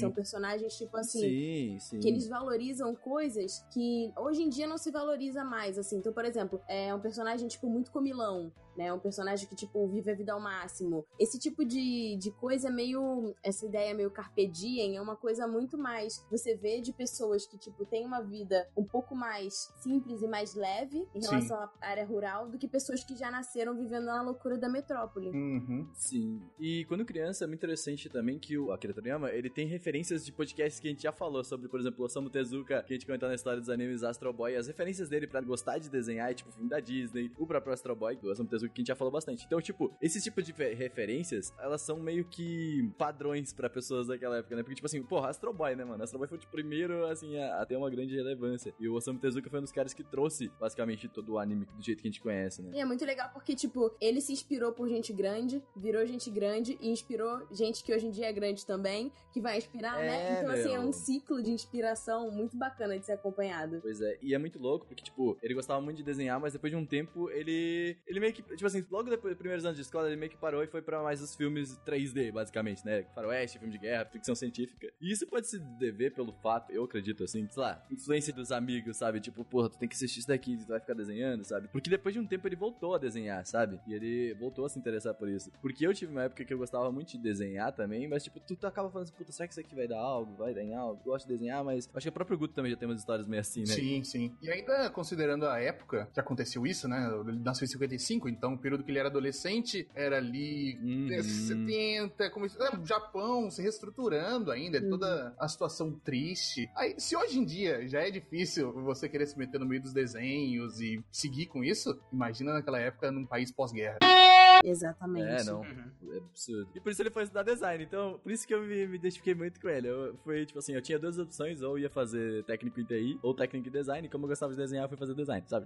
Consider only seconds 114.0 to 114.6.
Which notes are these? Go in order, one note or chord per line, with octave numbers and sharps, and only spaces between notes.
F#4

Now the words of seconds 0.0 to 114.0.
São personagens, tipo assim, Sim, sim. que eles valorizam coisas que hoje em dia não se valoriza mais, assim. Então, por exemplo, é um personagem, tipo, muito comilão, né? Um personagem que, tipo, vive a vida ao máximo. Esse tipo de, de coisa meio... Essa ideia meio carpe diem é uma coisa muito mais... Você vê de pessoas que, tipo, têm uma vida um pouco mais simples e mais leve em Sim. relação à área rural do que pessoas que já nasceram vivendo na loucura da metrópole. Uhum. Sim. E quando criança é muito interessante também que o Akira Toriyama, ele tem referências de podcasts que a gente já falou sobre, por exemplo, o Osamu Tezuka, que a gente comentou na história dos animes Astro Boy, as referências dele pra gostar de desenhar, é tipo filme da Disney, o próprio Astro Boy, do Osamu Tezuka, que a gente já falou bastante. Então, tipo, esse tipo de fe- referências, elas são meio que padrões pra pessoas daquela época, né? Porque, tipo assim, porra, Astro Boy, né, mano? Astro Boy foi o primeiro, assim, a, a ter uma grande relevância. E o Osamu Tezuka foi um dos caras que trouxe, basicamente, todo o anime do jeito que a gente conhece, né? E é muito legal porque, tipo, ele se inspirou por gente grande, virou gente grande e inspirou gente que hoje em dia é grande também, que vai inspirar, É, né? Então, assim, é meu. um ciclo de inspiração muito bacana de ser acompanhado. Pois é, e é muito louco, porque, tipo, ele gostava muito de desenhar, mas depois de um tempo, ele. Ele meio que. Tipo assim, logo depois dos primeiros anos de escola, ele meio que parou e foi pra mais os filmes 3D, basicamente, né? Faroeste, filme de guerra, ficção científica. E isso pode se dever pelo fato, eu acredito, assim, sei lá, influência dos amigos, sabe? Tipo, porra, tu tem que assistir isso daqui, tu vai ficar desenhando, sabe? Porque depois de um tempo ele voltou a desenhar, sabe? E ele voltou a se interessar por isso. Porque eu tive uma época que eu gostava muito de desenhar também, mas, tipo, tu acaba falando assim, puta, será que isso aqui vai dar algo? Vai dar em algo? Eu gosto de desenhar, mas acho que o próprio Guto também já tem umas histórias meio assim, né? Sim, sim. E ainda considerando a época que aconteceu isso, né? Ele nasceu em 55, então o período que ele era adolescente era ali Uhum. né, 70, começou, é, o Japão se reestruturando ainda, toda a situação triste. Aí, se hoje em dia já é difícil você querer se meter no meio dos desenhos e seguir com isso, imagina naquela época num país pós-guerra.